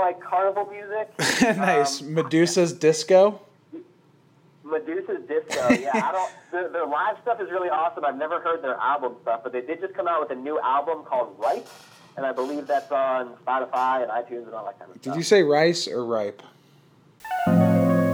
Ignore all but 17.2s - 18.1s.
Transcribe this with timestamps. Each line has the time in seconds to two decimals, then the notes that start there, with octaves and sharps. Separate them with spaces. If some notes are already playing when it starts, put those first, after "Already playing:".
17.25 A5
17.31 F#5
17.39 F5
17.46 A2 F3 C4 D#5
17.61 C#5
17.75 C5
17.89 C#5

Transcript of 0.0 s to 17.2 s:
like carnival music. nice. Um, Medusa's Disco. Medusa's Disco. Yeah, I don't. Their, their live stuff is really awesome. I've never heard their album stuff, but they did just come out with a new album called Ripe, and I believe that's on Spotify and iTunes and all that kind of Did stuff. Did you say rice or ripe?